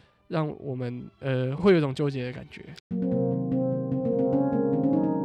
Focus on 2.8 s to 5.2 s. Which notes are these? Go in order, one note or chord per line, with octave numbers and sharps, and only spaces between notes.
F#3 A#3
C4
C3 A#3
D#3 A#3
C3 C4
D#3 A#3
C#3 C4
A#3
G#3
C4
C#3 C#4
G#3 A#3
D#3 C4
C#4
F#3 A#3 D#4
D#4